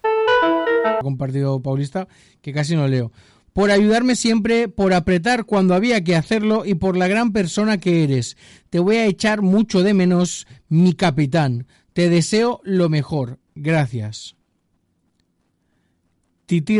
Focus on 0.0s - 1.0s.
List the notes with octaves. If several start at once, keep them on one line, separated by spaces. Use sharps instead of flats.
A4
B4
E4
A#4
A3